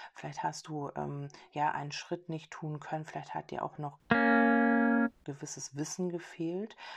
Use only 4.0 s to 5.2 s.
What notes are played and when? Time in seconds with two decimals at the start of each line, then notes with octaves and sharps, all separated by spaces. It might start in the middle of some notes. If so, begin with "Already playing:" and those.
4.11 A#3 C#4